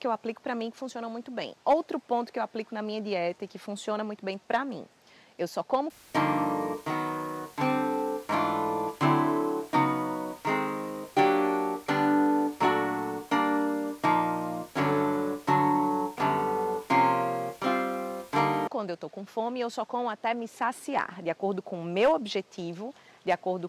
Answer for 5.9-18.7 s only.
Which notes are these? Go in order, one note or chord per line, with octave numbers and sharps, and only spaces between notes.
G2 D3 F3 A#3 D#4
D#3 F#3 B3
D3 G3 C4
G#2 E3 A3 D4 F4
D3 F#3 A3 C4 E4
C#3 F#3 B3 D#4
D#3 G#3 C4
F#3 A#3 D4 G4
D3 G3 B3 D4
A#2 F#3 A3 D4 F#4
G3 A#3 D4
A#2 F3 A#3 D#4
G2 D3 F#3 A3 C#4
G2 D3 F#3
F#2 D3 G3 B3
C3 F3 A#3 C#4 F4
G3 C4 F4
D3 G3 A#3 D#4